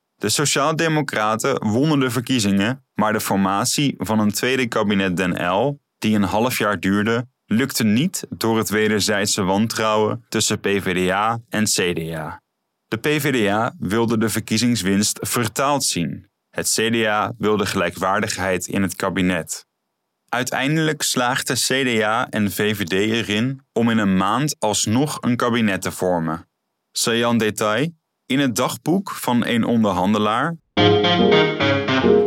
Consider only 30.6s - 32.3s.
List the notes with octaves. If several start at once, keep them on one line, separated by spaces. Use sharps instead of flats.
G#2 F3
F3
G3 A#3 F4 G#4
D#3
G#2 C#3
C3
G3 A#3 F4 G#4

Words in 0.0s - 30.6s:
De Sociaaldemocraten wonnen de verkiezingen, maar de formatie van een tweede kabinet Den L, die een half jaar duurde, lukte niet door het wederzijdse wantrouwen tussen PvdA en CDA. De PvdA wilde de verkiezingswinst vertaald zien. Het CDA wilde gelijkwaardigheid in het kabinet. Uiteindelijk slaagden CDA en VVD erin om in een maand alsnog een kabinet te vormen. Sayan detail, in het dagboek van een onderhandelaar